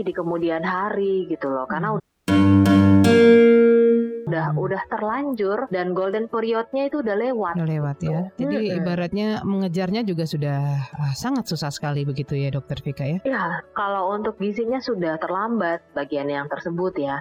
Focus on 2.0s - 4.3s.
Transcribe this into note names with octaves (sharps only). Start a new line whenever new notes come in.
G2
G2
A#3